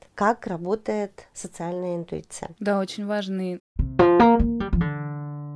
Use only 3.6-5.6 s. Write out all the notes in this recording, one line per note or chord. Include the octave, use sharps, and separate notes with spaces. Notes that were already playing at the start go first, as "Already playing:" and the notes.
C3
F3
A#3
A#3
G3
F3
D3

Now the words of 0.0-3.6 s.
как работает социальная интуиция. Да, очень важный